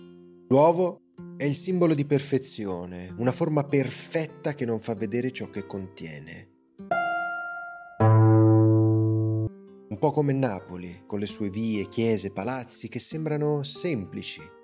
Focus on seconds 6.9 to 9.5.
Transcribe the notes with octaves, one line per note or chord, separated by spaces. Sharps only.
F5
A2